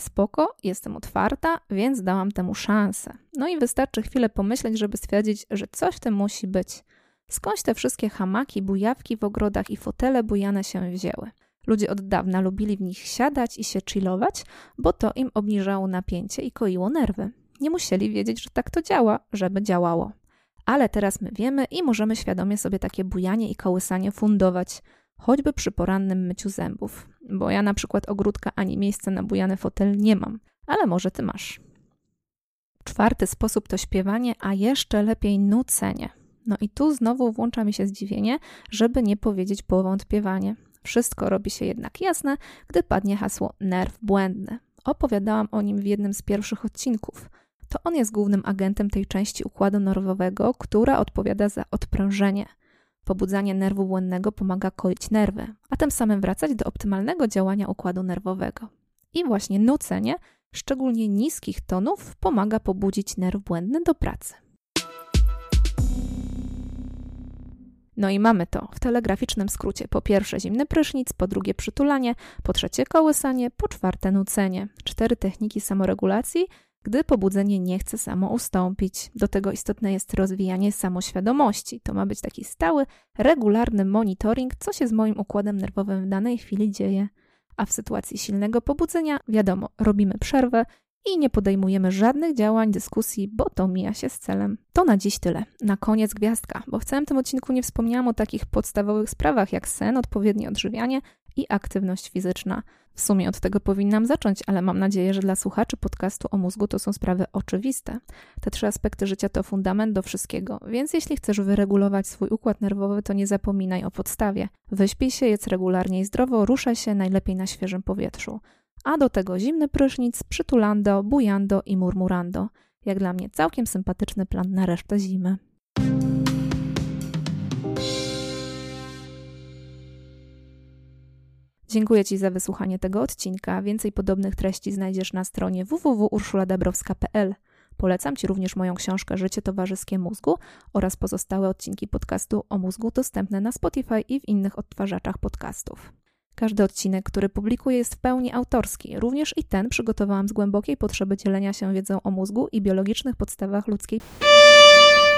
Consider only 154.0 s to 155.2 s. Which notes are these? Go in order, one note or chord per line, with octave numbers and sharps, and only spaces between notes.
D5